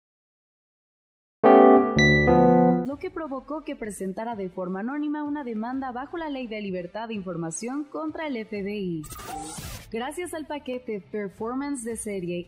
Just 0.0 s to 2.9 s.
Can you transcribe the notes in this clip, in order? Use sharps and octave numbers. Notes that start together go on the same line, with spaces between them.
A3 B3 C#4 G4
D2 B6
F3 B3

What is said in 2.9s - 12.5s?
lo que provocó que presentara de forma anónima una demanda bajo la Ley de Libertad de Información contra el FBI. Gracias al paquete Performance de serie